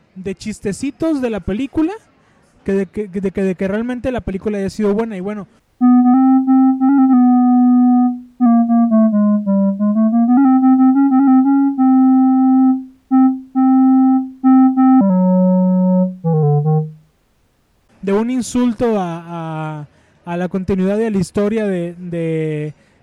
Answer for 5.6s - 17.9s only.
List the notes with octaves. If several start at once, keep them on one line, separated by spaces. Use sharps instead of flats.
B3
B3
C4
C4
C4
C#4
C4
C4
B3
B3
A#3
A#3
A3
G#3
G3
G#3
A3
A#3
B3
C#4
C4
C4
C4
C#4
C4
C#4
C4
C#4
C4
C4
C4
C4
C4
G3
F#3
E3
D#3
D3
D#3